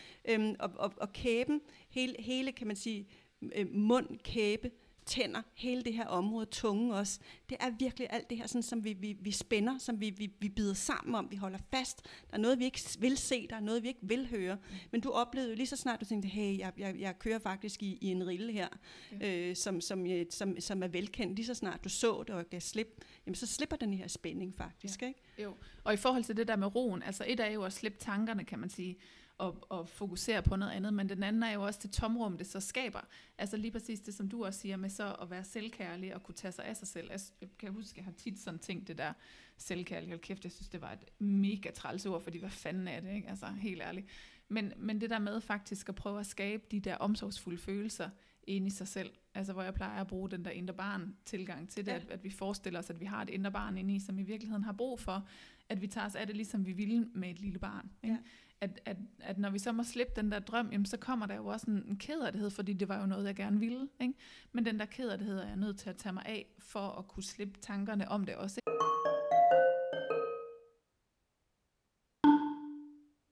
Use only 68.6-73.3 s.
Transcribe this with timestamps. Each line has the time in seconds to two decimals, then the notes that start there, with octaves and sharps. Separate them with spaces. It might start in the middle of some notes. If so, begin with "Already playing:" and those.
68.67 A#4
68.80 C#6
69.05 D5
69.31 F5
69.51 C5
69.93 C#5
70.10 A#4
72.24 D4